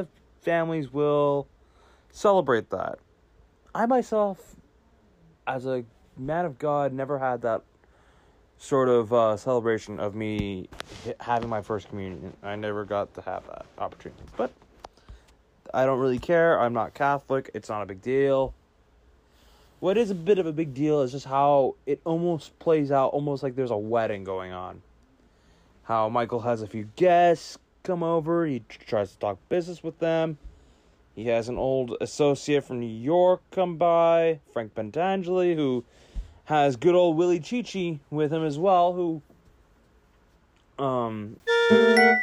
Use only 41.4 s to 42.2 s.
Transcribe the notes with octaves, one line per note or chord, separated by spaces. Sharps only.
A#4 A6
A3 A#3 G4
F#5 B6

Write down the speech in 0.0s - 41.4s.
of families will celebrate that. I myself, as a man of God, never had that sort of uh, celebration of me having my first communion. I never got to have that opportunity. But I don't really care. I'm not Catholic. It's not a big deal. What is a bit of a big deal is just how it almost plays out almost like there's a wedding going on. How Michael has a few guests come over, he tries to talk business with them. He has an old associate from New York come by, Frank Pentangeli, who has good old Willi Cicci with him as well, who um